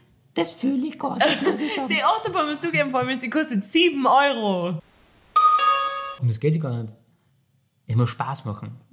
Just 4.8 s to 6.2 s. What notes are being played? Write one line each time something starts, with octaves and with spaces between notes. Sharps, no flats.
D#6
C#5